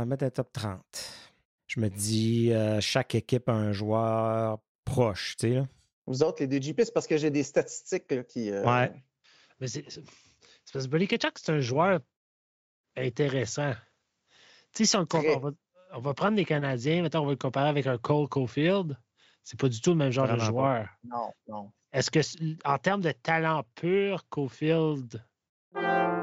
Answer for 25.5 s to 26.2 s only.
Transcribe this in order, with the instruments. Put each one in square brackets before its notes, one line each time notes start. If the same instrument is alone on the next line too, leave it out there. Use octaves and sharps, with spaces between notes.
[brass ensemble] A2 F3 G4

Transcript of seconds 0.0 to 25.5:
vais mettre un top 30. Je me dis, euh, chaque équipe a un joueur proche, tu sais, là. Vous autres, les deux GP, c'est parce que j'ai des statistiques qui. Euh, ouais. Mais c'est parce que Billy Ketchuk, c'est un joueur intéressant. Tu sais, si on, on, va, on, va, prendre les Canadiens, maintenant on va le comparer avec un Cole Caulfield. C'est pas du tout le même genre de joueur. Non, non. Est-ce que, en termes de talent pur, Cofield,